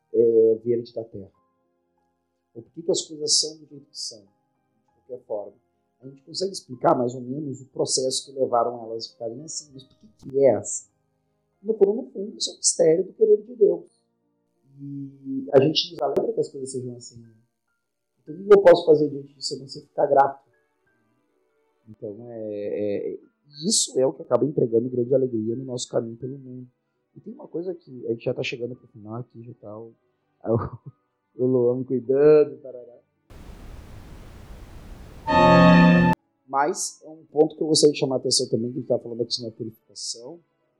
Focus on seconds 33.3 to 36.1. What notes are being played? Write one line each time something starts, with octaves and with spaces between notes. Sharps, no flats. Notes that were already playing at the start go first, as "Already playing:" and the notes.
F1 F3 B3 C#4 D#5 A5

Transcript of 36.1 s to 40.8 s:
Mas é um ponto que eu gostaria de chamar a atenção também, que ele está falando questão da purificação.